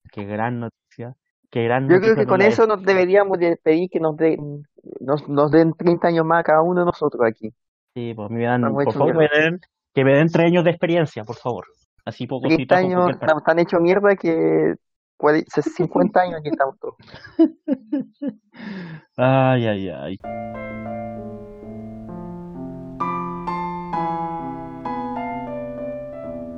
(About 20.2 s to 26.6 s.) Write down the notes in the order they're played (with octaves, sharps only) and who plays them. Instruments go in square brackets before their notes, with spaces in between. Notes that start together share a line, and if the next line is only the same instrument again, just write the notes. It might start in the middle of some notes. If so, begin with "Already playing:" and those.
[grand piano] A2 D5 F5
C5 E5
A2
D5 F5
G#3
A2
F3
C3
F3 B5 D6
F3 A5 C6
E3 G#5 B5
C3
B3 G#5 B5
F5 A5
C3
D5
C4 D5
E5
E2 D5